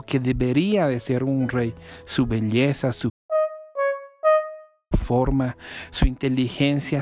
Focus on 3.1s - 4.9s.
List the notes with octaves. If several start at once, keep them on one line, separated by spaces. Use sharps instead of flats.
D#5
C#5
D#5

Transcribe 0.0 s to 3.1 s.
que debería de ser un rey, su belleza, su